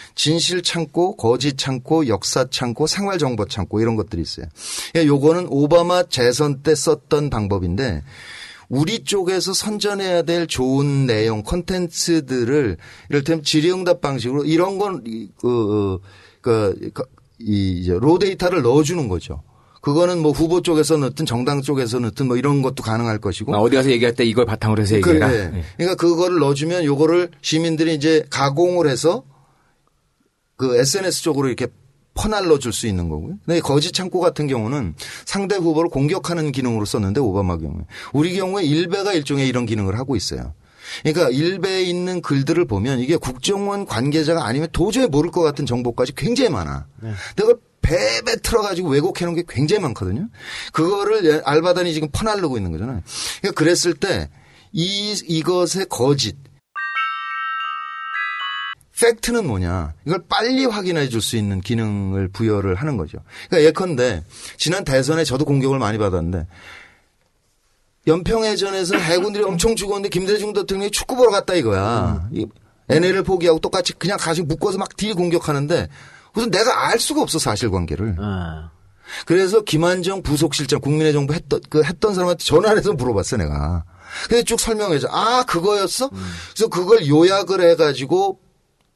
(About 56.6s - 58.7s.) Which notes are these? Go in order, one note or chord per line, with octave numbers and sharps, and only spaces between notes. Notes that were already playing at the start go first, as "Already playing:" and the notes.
D6 G6 A#6
E6 G6 C#7 E7 F7
C#7
D#6 F7
G6 G#6 B6 D#7
C#6 D#6 F#6 F#7